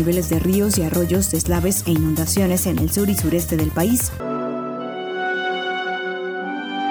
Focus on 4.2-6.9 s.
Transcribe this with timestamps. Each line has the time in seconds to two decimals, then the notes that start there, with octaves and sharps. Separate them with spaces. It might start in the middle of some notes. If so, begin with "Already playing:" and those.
Already playing: D3 F#3 B3 E5
4.83 F#3 C4 F#5
6.45 G3 B3 D4 G5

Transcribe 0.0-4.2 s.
niveles de ríos y arroyos, deslaves e inundaciones en el sur y sureste del país.